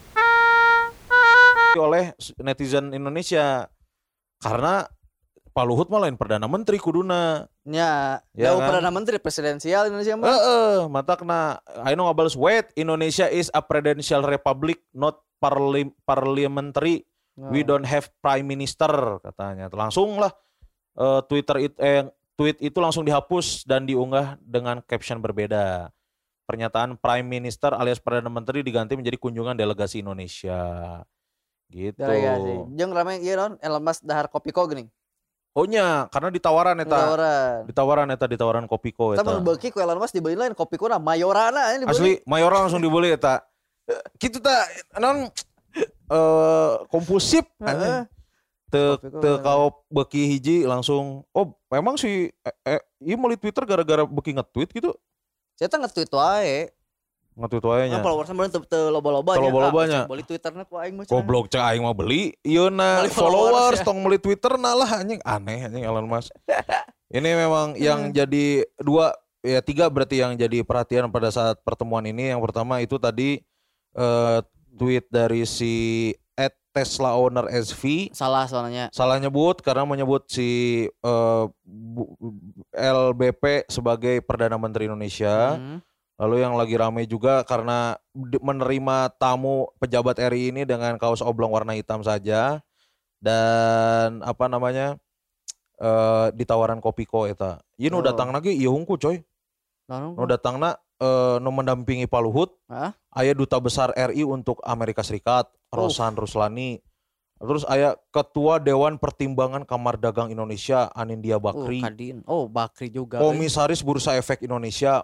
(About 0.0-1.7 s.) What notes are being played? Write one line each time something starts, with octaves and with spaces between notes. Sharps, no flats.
A4
A#4
B4
A#4
B4
A#4